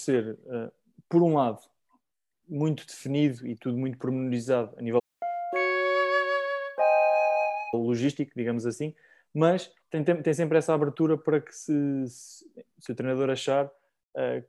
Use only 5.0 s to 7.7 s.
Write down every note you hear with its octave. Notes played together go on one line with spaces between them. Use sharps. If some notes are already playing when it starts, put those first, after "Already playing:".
F5
F#4 C#5 C#7
C5 D#5 G5 G#5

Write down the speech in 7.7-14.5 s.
logístico, digamos assim, mas tem, tem sempre essa abertura para que se, se, se o treinador achar uh,